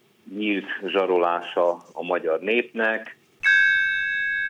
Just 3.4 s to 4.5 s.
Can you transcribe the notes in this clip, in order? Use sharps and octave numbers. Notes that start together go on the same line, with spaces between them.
G6 G#6 C#7 E7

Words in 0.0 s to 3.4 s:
nyílt zsarolása a magyar népnek,